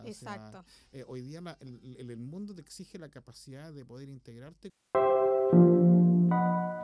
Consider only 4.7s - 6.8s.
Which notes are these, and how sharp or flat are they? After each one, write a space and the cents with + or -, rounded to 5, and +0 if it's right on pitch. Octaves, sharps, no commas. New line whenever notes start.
G4 +0 C5 +0 E5 +0
F3 +0 A#3 +0 D4 -20
D#5 +0 F#5 +0 B5 +0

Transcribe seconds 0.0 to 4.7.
O sea, Exacto. eh, hoy día la- el, el- el mundo te exige la capacidad de poder integrarte